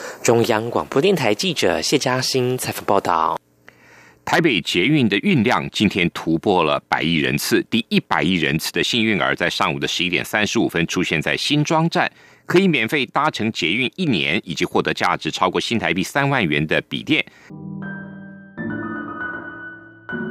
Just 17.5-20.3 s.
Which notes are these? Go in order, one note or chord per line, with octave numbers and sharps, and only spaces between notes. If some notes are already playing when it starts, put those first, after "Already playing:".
Already playing: G2 D#3 G3
G6
A#1 A2 A3 D4 A6
F#6
D#6
F#6
D#6
F#6
F#6
F#3 A3 F#6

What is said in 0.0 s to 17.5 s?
中央广播电台记者谢嘉欣采访报道。台北捷运的运量今天突破了百亿人次，第一百亿人次的幸运儿在上午的十一点三十五分出现在新庄站，可以免费搭乘捷运一年，以及获得价值超过新台币三万元的笔电。